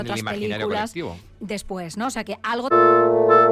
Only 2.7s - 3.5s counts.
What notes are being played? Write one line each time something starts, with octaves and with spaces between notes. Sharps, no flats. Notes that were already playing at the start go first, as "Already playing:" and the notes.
Already playing: A#2 A3 F4 A4
F4 A4